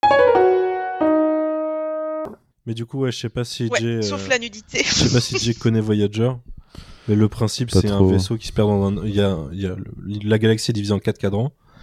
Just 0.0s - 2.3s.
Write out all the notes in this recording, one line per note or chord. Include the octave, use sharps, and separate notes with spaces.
G#5
C#5
B4
A#4
F#4
D#4